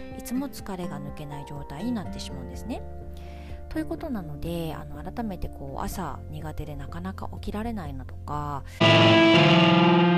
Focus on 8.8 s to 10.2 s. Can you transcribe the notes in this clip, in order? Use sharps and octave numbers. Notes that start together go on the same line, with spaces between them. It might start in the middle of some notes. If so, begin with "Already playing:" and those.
Already playing: A2 F3 E4
F3